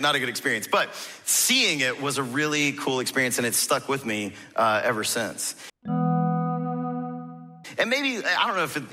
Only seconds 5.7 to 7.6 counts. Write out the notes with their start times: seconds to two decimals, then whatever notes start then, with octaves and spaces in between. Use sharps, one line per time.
5.85 E3 G#3 B3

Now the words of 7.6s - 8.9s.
And maybe, I don't know if, it,